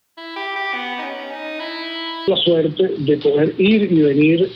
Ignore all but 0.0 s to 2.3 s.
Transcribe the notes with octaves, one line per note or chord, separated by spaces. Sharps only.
E4
G4
G4
B3
D#4
C#4
D#4
E4